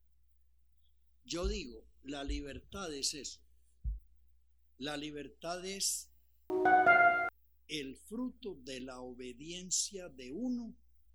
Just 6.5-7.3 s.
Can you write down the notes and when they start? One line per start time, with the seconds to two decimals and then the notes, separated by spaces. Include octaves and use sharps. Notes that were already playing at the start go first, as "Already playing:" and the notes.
Already playing: D#4 F#4
6.65 F#5
6.87 F5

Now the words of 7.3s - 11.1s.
el fruto de la obediencia de uno